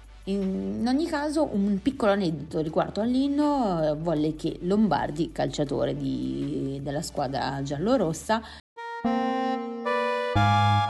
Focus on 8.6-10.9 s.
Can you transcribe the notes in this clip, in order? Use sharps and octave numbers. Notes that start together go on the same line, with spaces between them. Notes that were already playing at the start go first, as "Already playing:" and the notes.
A#4
A#3 C4
B4 D5
G#2 F5 G#5 D6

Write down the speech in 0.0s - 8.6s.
In ogni caso, un piccolo aneddoto riguardo all'inno eh, volle che Lombardi, calciatore di, della squadra giallorossa,